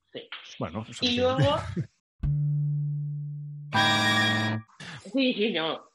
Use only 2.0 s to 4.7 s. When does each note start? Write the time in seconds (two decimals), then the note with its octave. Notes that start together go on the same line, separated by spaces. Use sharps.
2.23 D3
3.74 A2 D#4 G5 B5 D6 G6 G#6 A#6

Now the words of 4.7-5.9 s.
Sí, sí, no.